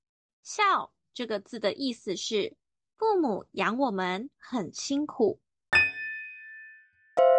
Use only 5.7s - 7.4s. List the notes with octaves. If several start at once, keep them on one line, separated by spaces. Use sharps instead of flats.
A6 D#7
C5 E5 F5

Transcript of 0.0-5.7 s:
孝这个字的意思是，父母养我们很辛苦，